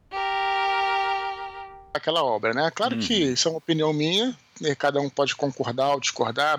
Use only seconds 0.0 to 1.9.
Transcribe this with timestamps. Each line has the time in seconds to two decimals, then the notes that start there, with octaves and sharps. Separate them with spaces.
0.12 G4 A#4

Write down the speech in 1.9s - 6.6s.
aquela obra, né? Claro uhum. que isso é uma opinião minha, cada um pode concordar ou discordar,